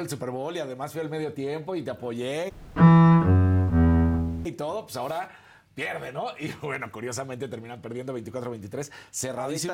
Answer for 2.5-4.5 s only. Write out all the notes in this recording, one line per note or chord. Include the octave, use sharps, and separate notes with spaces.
E3
F#2
E2